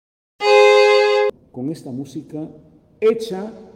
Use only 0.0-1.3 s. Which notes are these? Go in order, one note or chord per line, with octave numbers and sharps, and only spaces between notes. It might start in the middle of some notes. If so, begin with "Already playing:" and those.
G#4 C5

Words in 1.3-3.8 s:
Con esta música hecha